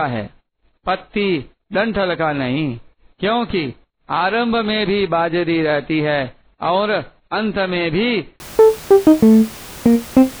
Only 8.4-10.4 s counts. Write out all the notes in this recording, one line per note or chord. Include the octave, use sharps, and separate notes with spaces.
A4
G4
D#4
A3
A#3
C4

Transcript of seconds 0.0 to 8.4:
है, पत्ती डंठल का नहीं। क्योंकि आरंभ में भी बाजरी रहती है और अंत में भी